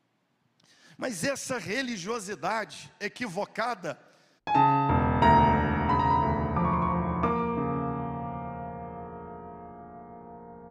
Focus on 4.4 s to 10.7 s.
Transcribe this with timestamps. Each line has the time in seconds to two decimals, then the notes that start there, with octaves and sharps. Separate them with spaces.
4.47 G#5
4.55 C#3 A5
4.89 E1
5.22 D2 A#5
5.56 E1
5.89 C#3 B5
5.99 A#5
6.10 B5
6.22 D2
6.56 F3 D6
6.65 C#6
6.73 C6
6.82 C#6
6.90 F3
7.23 A#3 D6
7.57 C#3